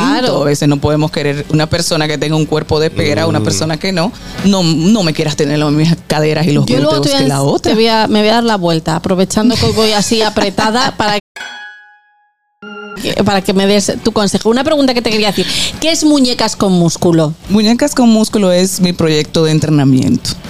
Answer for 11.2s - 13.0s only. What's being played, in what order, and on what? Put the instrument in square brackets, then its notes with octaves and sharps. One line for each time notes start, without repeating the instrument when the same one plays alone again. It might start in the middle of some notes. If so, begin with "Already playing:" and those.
[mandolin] G#5 F#6
[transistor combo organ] G#3 F6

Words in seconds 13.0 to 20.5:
que, para que me des tu consejo. Una pregunta que te quería decir: ¿qué es muñecas con músculo? Muñecas con músculo es mi proyecto de entrenamiento.